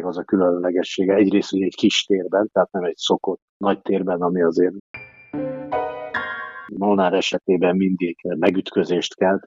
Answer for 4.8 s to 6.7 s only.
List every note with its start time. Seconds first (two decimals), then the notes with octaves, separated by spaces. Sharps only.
4.94 D7
5.33 D3 C4
5.72 A#4 B4 D#5 F#5 B5
6.14 C6 C#6 F6 G6 G#6 A#6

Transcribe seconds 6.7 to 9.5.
Molnár esetében mindig megütközést kelt,